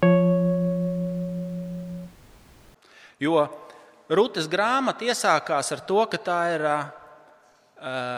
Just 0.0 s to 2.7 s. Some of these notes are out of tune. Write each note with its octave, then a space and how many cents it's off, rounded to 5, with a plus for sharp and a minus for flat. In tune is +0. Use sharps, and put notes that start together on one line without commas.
F3 +0 C#5 +0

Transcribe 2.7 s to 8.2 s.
Jo Rūtas grāmata iesākās ar to, ka tā ir uh,